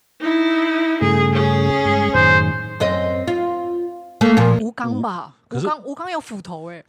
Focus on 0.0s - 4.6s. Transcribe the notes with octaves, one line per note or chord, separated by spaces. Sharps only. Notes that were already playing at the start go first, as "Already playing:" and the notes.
D#4 E4
G2 C#3 A3 G#4
C#4 G#4
G2 G#3
F#2 A2 D#3 C5
F#2 C4 D#5
F4
A3 A#3
A#2 F3